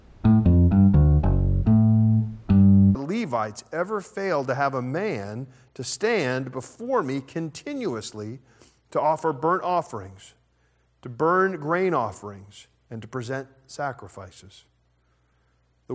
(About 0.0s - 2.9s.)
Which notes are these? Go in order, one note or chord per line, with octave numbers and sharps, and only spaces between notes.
A2
F2
G2
D2
F#1
A2
G2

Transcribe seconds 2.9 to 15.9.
Levites ever fail to have a man to stand before me continuously to offer burnt offerings, to burn grain offerings, and to present sacrifices. The